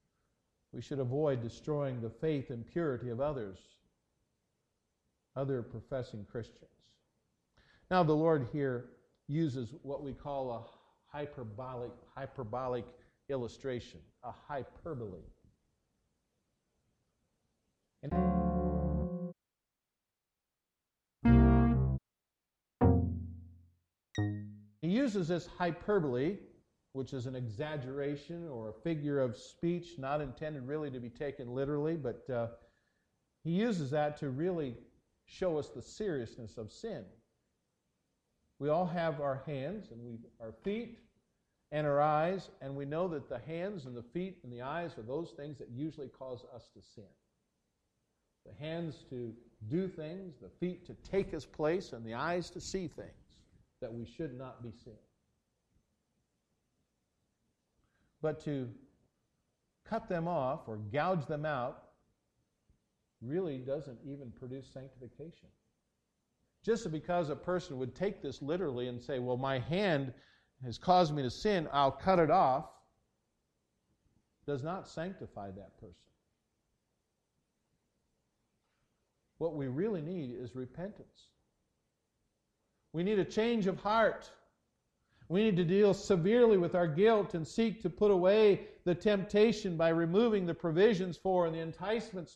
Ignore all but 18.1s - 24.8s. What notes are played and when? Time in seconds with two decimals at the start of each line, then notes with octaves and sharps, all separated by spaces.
18.11 D2 F3 F#3
21.25 C2 A#3
22.81 F2 A2 C3 F#3 A#3 B3
24.15 G#2 A#6